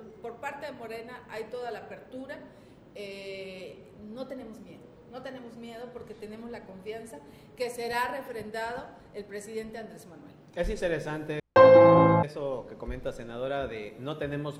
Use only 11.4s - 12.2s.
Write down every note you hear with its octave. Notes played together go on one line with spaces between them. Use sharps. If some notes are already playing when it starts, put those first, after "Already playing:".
A1 C5 C6
E3
A1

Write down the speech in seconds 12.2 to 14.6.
eso que comenta senadora de no tenemos